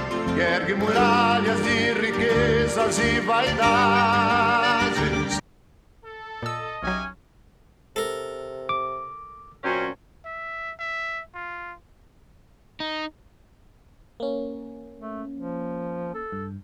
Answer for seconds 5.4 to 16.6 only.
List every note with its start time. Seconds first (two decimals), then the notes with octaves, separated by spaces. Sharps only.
6.04 A4
6.43 A#2 D#5 E6
6.83 B1 F#3 C#4 G4 E5 G#5
7.96 C3 A4 A#4
8.69 D6
9.64 A#2 F#3 C4 C#4
10.25 E5
10.79 E5
11.35 F4
12.80 D#4
14.20 A#3 C#4
15.00 A3
15.36 F3
16.15 A4
16.32 G2